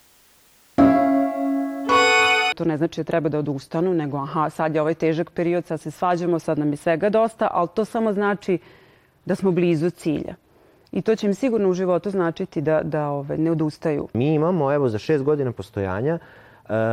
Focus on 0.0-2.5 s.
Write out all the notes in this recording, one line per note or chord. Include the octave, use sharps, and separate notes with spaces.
C#4 E4 F5
A4 B4 F#5 C#6 D#6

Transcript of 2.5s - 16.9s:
To ne znači da treba da odustanu, nego aha, sad je ovaj težak period, sad se svađamo, sad nam je svega dosta, ali to samo znači da smo blizu cilja. I to će im sigurno u životu značiti da, da ove, ne odustaju. Mi imamo, evo, za šest godina postojanja uh,